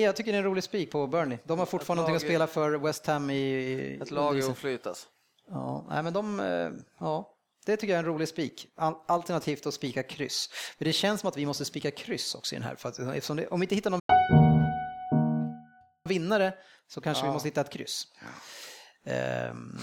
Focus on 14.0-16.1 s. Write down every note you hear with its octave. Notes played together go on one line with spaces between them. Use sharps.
F#5
F1 D#2 D#3 A#3
D#3 A#3